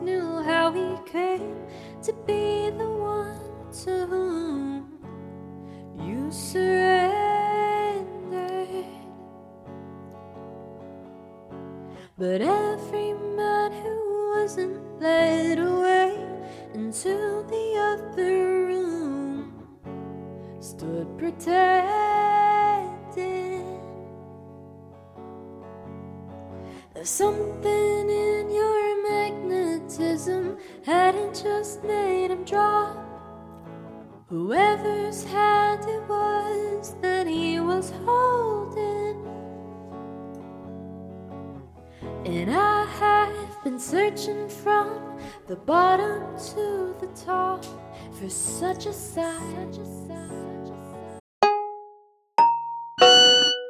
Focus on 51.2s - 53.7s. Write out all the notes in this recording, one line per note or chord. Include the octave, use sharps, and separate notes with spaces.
G#4
A#5
F#4 B4 F#6